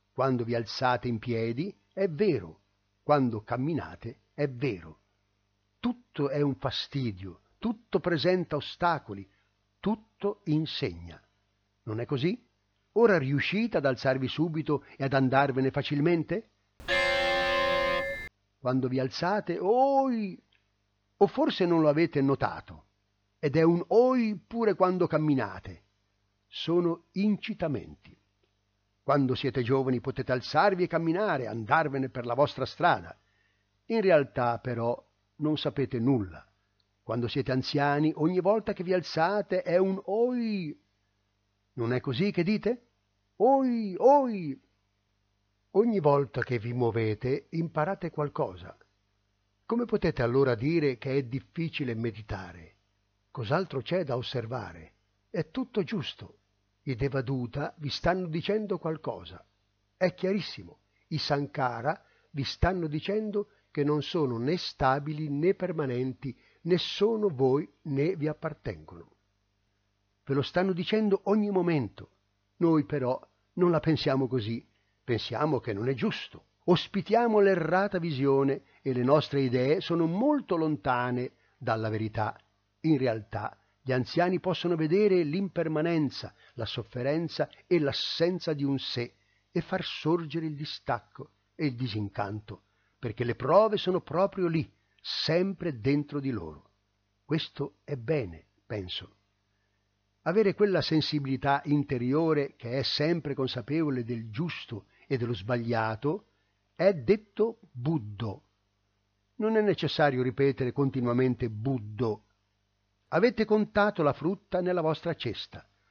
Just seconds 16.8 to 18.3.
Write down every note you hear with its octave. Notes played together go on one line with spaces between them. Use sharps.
F3 C4 C#5 G#6 A6 C7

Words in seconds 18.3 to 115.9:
Quando vi alzate, oi! O forse non lo avete notato? ed è un oi pure quando camminate. Sono incitamenti. Quando siete giovani potete alzarvi e camminare, andarvene per la vostra strada. In realtà, però, non sapete nulla. Quando siete anziani, ogni volta che vi alzate è un oi. Non è così che dite? Oi, oi. Ogni volta che vi muovete imparate qualcosa. Come potete allora dire che è difficile meditare? Cos'altro c'è da osservare? È tutto giusto. I Devaduta vi stanno dicendo qualcosa. È chiarissimo. I Sankara vi stanno dicendo che non sono né stabili né permanenti, né sono voi né vi appartengono. Ve lo stanno dicendo ogni momento. Noi però non la pensiamo così, pensiamo che non è giusto. Ospitiamo l'errata visione e le nostre idee sono molto lontane dalla verità in realtà gli anziani possono vedere l'impermanenza, la sofferenza e l'assenza di un sé e far sorgere il distacco e il disincanto, perché le prove sono proprio lì, sempre dentro di loro. Questo è bene, penso. Avere quella sensibilità interiore che è sempre consapevole del giusto e dello sbagliato è detto buddo. Non è necessario ripetere continuamente buddo. Avete contato la frutta nella vostra cesta.